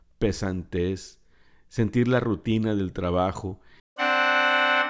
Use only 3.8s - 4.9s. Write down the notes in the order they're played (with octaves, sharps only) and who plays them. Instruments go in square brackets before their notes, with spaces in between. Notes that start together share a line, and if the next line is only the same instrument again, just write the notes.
[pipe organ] C4 D4 F#5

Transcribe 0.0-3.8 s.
pesantez, sentir la rutina del trajo